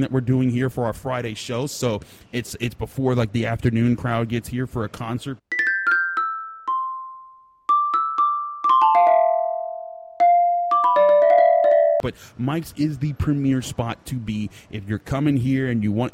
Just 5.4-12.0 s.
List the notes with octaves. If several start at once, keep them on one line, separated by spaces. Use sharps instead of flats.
B6
A6
G6
F6
G6
E6
C6
D6
E6
D6
D6
C6
A5
F5
E5
F5
D6
B5
D5
D5
E5
F5
E5
D5
E5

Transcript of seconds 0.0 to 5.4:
that we're doing here for our Friday show, so it's it's before like the afternoon crowd gets here for a concert.